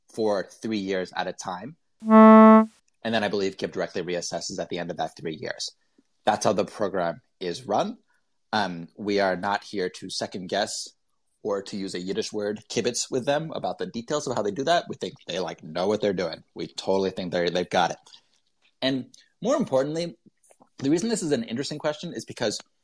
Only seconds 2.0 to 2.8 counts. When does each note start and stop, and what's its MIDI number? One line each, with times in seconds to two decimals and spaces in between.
2.04 2.58 57